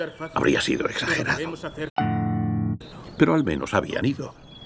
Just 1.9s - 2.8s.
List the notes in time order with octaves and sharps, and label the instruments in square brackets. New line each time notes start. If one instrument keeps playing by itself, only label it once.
[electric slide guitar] F2 A2 D3 F#5